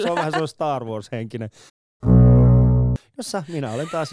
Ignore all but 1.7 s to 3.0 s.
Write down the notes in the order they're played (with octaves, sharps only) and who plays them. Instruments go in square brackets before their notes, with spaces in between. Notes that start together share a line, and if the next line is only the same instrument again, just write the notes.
[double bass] B1